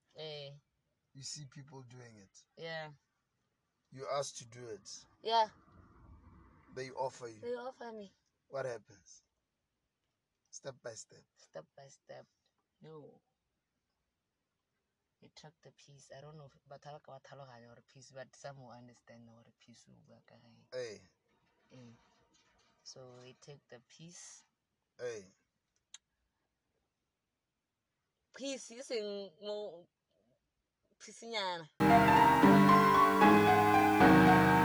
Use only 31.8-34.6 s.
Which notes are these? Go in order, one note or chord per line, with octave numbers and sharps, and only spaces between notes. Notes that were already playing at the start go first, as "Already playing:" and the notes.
Already playing: E2 C3 D#3 G3
F5
A5
A#5
G2 D3 G3
C6
C#6
G#2 E3 G#3 G#5
F#5
G5
E2 C3 D#3 F#3 F#5
F#5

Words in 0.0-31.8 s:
eh, You see people doing it. yeah. You ask to do it. Yeah, They offer you. they offer me What happens? Step by step. step by step. No. They took the piece. I don't know if but I ka tlhaloganya gore piece, but some will understand gore piece bua ka. Hey. Eh. So we take the piece. Hey. Piece e seng mo piecenyana.